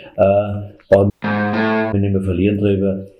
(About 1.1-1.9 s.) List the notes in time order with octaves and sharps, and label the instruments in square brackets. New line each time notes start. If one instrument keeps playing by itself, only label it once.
[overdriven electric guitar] G#2
A2